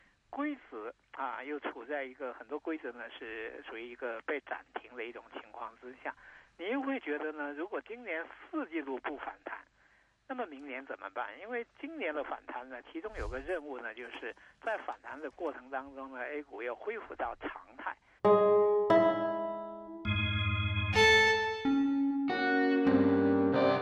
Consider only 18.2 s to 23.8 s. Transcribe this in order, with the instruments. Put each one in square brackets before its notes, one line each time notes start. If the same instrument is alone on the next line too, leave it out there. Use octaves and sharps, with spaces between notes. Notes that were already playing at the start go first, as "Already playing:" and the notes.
[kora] G#3
E4
[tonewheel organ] F2 G#2 G#3
[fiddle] A4 A5
[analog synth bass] C#4
[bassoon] A#3 [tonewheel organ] C#4 [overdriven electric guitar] F#4
[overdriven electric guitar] G2 [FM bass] C4
[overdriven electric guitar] C2 D5 [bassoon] C3 [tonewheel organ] C5 F#5 G5